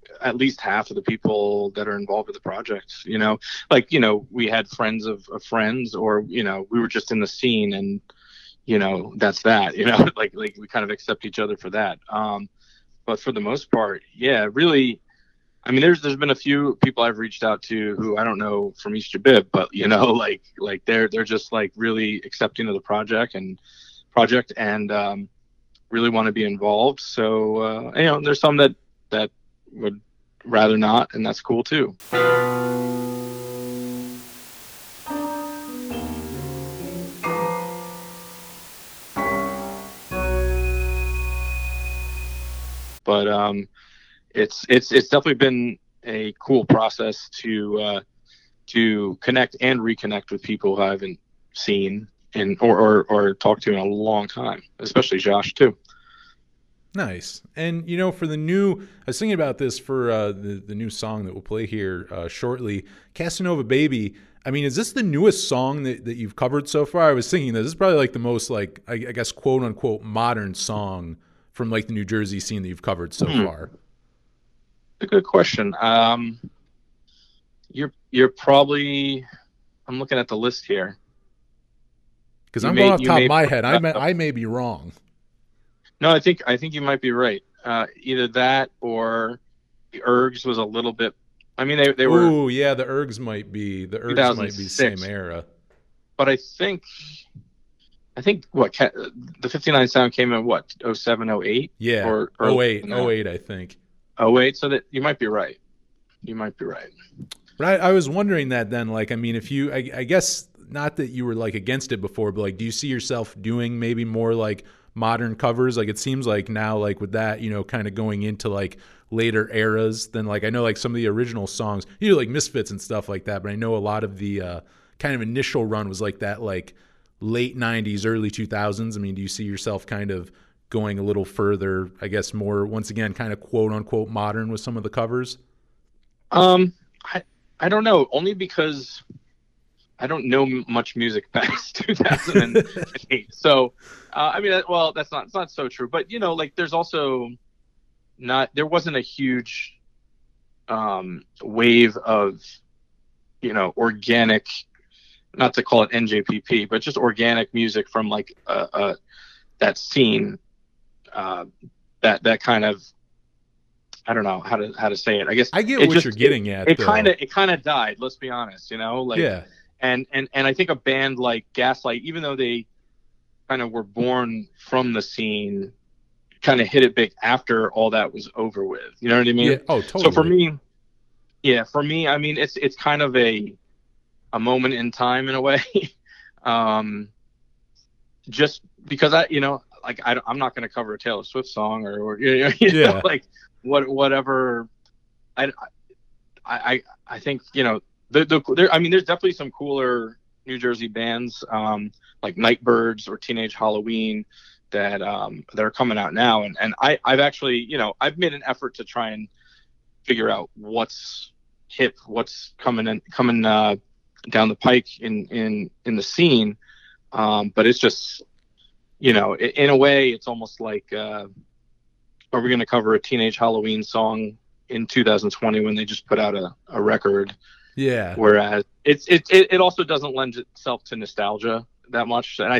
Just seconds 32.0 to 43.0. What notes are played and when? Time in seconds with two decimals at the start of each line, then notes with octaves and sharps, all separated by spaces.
32.13 B2 B3 F4 B4 F5
35.06 D4 A#5 D#6 G6
35.68 B3
35.90 D#2 E7 G7
36.32 C#3 F#4 C5
36.80 F3 C#4
37.23 F3 B4 A#5 D6 C7 D#7
39.16 C2 C#4 C#6 B6
40.11 B1 F#3 F#4 C#5 D#7